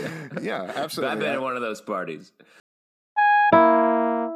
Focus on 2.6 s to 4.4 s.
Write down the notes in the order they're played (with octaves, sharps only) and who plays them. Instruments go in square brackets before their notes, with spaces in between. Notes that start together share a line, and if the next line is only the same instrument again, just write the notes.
[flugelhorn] G#5
[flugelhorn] A#3 [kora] E4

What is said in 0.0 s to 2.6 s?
yeah, absolutely. I've been at one of those parties.